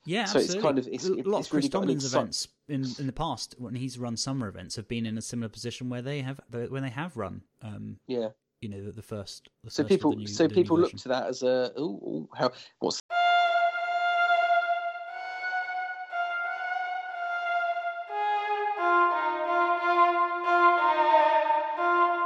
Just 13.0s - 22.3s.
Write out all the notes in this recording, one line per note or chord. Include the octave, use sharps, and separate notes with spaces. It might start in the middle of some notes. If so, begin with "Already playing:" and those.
F5
F5
F#5
F5
F#5
F5
G#4
F4
D#4
F4
F4
F4
D#4
F4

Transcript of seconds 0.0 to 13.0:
Yeah, So it's kind of- it's- a it- lot it's of Chris really Tomlin's events in in the past when he's run summer events have been in a similar position where they have when they have run. Um, Yeah. you know the, the first. The So first people, new, so people look to that as a, ooh, how, what's